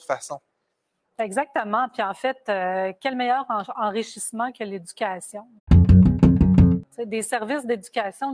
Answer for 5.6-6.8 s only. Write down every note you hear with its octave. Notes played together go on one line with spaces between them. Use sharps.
F2
F#2
E2
F2
F#2
F2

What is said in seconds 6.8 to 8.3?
des services d'éducation